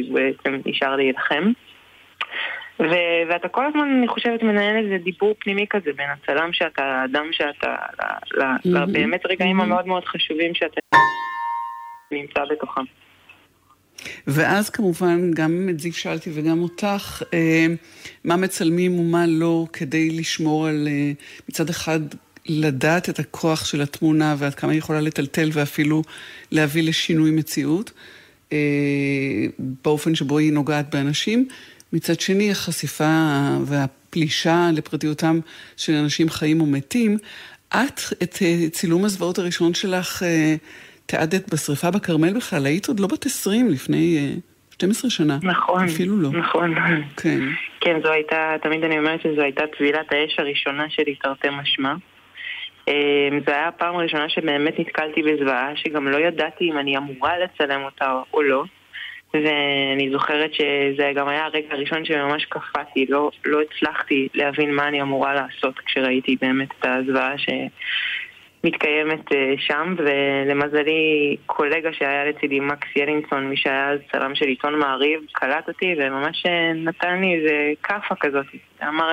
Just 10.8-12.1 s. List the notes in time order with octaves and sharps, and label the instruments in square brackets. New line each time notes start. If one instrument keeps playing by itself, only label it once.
[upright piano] A#5 C6 A6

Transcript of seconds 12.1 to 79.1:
נמצא בתוכם. ואז כמובן, גם את זיו שאלתי וגם אותך, אה, מה מצלמים ומה לא, כדי לשמור על, אה, מצד אחד, לדעת את הכוח של התמונה ועד כמה היא יכולה לטלטל ואפילו להביא לשינוי מציאות, אה, באופן שבו היא נוגעת באנשים. מצד שני, החשיפה והפלישה לפרטיותם של אנשים חיים ומתים. את, את אה, צילום הזוועות הראשון שלך, אה, תיעדת בשריפה בכרמל בכלל, היית עוד לא בת 20 לפני אה, 12 שנה. נכון. אפילו לא. נכון. כן. כן, זו הייתה, תמיד אני אומרת שזו הייתה טבילת האש הראשונה שלי, תרתי משמע. אה, זו הייתה הפעם הראשונה שבאמת נתקלתי בזוועה, שגם לא ידעתי אם אני אמורה לצלם אותה או לא. ואני זוכרת שזה גם היה הרגע הראשון שממש קפאתי, לא, לא הצלחתי להבין מה אני אמורה לעשות כשראיתי באמת את הזוועה שמתקיימת אה, שם, ולמזלי קולגה שהיה לצידי, מקס ילינסון, מי שהיה אז צלם של עיתון מעריב, קלט אותי וממש אה, נתן לי איזה כאפה כזאת. אמר